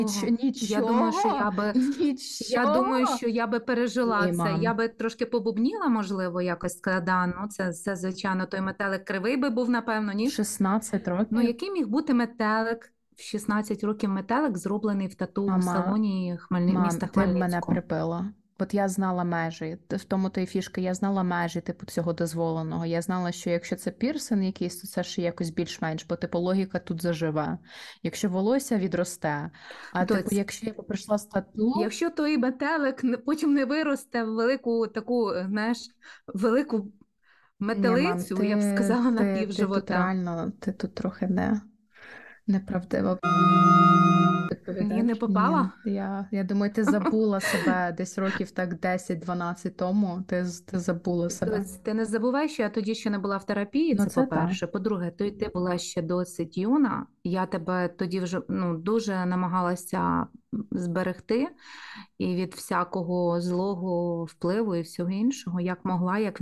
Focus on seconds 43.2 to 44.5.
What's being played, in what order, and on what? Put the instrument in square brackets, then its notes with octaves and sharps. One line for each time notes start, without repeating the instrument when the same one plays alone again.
[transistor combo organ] E3 F#3 [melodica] F5 D#6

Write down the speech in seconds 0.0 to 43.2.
Ніч, нічого. Я думаю, що я би нічого. я думаю, що я би пережила Ні, це. мам. Я би трошки побубніла, можливо, якось сказала, ну це, це звичайно, той метелик кривий би був, напевно, ні. 16 років. Ну, який міг бути метелик? В 16 років метелик зроблений в тату Мама, в салоні Хмельни... Мам, міста ти Хмельницького. мене припила. От я знала межі, в тому то і фішка, я знала межі типу цього дозволеного. Я знала, що якщо це пірсин якийсь, то це ще якось більш-менш, бо типу логіка тут заживе. Якщо волосся відросте, а Доць, типу, якщо я прийшла з тату, Якщо той метелик потім не виросте в велику таку, знаєш, велику метелицю, Ні, мам, я б сказала, ти, на ти, пів ти живота. тут реально, ти тут трохи не. Неправдиво